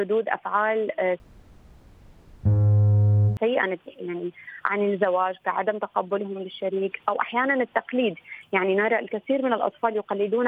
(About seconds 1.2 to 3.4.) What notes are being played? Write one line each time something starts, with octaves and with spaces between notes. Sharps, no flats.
G#2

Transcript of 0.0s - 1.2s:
ردود أفعال آه